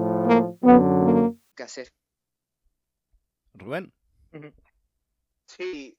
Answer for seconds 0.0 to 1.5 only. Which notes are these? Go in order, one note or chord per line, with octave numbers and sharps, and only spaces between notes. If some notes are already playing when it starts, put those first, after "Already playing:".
Already playing: A2 F3
A#3
F#2 D3 F#3 B3
A#3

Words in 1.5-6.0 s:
que hacer. Rubén. Sí,